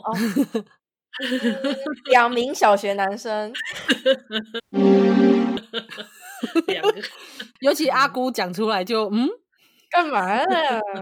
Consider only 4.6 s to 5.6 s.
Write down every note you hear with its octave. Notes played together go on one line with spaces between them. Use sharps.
G3 A#3 C4 C#4 G4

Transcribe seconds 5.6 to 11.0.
两个，尤其阿姑讲出来就嗯，干嘛呢？